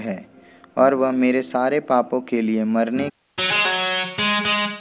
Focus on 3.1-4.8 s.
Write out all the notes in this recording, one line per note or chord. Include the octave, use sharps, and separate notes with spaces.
F#3
G#3
F#3
G#3
G#3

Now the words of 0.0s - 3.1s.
है और वह मेरे सारे पापों के लिए, मरने